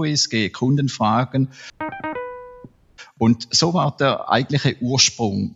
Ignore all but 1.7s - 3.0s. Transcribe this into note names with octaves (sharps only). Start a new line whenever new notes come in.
D#4
G5
D#4
B4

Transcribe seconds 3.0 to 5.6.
und so war der eigentliche Ursprung.